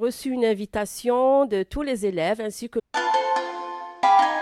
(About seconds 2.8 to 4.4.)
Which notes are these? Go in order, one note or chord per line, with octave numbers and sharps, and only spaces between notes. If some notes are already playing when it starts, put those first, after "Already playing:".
F4 B4 A5
A4 C5
F4
G4 G#4 F5 B5
D#4 G#5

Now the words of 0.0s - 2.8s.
reçu une invitation de tous les élèves ainsi que